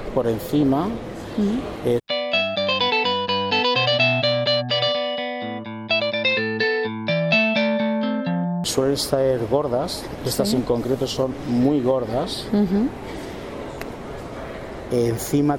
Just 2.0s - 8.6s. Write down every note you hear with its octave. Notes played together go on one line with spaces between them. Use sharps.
B3 D5
G2 E5
G2 D5
C5
B3 B4
A4
G2 B4
G2 B4
B3 A4
B4
B2 C5
D5
B2 E5
B2 D5
B2 D5
B3 D5
D5
B3
B3
A2
A2
A2 E5
D5
A2 D5
C5
A2 A4
B3 A4
A2
E3 D5
A3 E5
A3 D5
A3
C4
F3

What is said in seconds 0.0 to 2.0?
por encima. Eh,